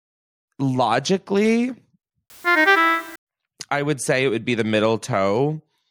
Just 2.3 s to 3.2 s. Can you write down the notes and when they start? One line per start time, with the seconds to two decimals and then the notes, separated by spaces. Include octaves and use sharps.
2.46 F4
2.56 D#4
2.66 G4
2.76 E4